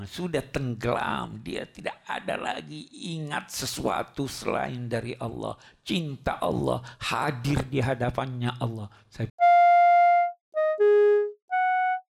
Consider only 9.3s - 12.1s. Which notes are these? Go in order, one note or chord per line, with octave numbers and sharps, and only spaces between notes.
F5
D#5
G#4
F#5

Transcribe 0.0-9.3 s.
sudah tenggelam. Dia tidak ada lagi ingat sesuatu selain dari Allah. Cinta Allah, hadir di hadapannya Allah. Saya